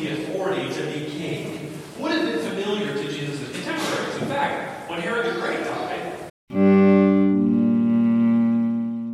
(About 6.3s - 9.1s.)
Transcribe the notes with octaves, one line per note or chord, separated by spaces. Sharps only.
G2 D4
A#2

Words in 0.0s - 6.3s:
the authority to be king would have been familiar to Jesus' contemporaries. In fact, when Herod the Great died,